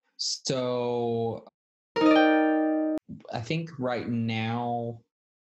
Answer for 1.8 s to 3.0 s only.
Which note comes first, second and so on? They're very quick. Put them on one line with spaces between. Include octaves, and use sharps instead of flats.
A#4 D#4 D#5 D5 G5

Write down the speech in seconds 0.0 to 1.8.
So